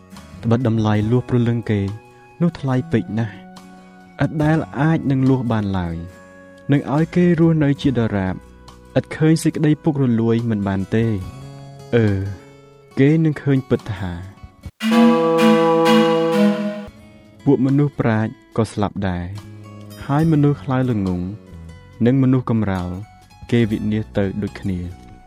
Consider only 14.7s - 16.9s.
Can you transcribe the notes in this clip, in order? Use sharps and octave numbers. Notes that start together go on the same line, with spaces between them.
A3
E3 A#3
A3
A3
G#3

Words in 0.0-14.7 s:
ត្បិតតម្លៃលួសព្រលឹងគេនោះថ្លៃពេកណាស់ឥតដែលអាចនឹងលួសបានឡើយនឹងឲ្យគេរស់នៅជាដរាបឥតឃើញសេចក្តីពុករលួយមិនបានទេអឺគេនឹងឃើញពិតថា